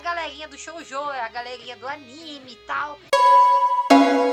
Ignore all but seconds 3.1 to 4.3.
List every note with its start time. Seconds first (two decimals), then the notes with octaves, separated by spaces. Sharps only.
3.13 C#5 B5
3.90 C#4 B4 F5 G#5